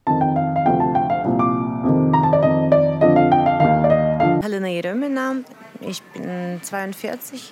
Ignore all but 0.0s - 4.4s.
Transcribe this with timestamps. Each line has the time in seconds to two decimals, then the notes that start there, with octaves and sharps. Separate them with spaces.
0.07 F2 D#3 A5
0.21 G5
0.36 F5
0.56 F5
0.65 D2 C3 F3 G5
0.80 A5
0.95 G5
1.10 F5
1.24 C2 A#2 F3
1.39 D6
1.84 F2 C3 D#3
2.13 A#5
2.23 A5
2.33 D5
2.43 F2 D#3 D#5
2.72 D5
3.01 F2 D3 F3 D#5
3.16 F5
3.32 G5
3.46 F5
3.60 D#2 D#3 F5
3.84 D5
3.90 D#5
4.20 D3 F3 F5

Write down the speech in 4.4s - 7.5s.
Helena Jerömina. Ich bin 42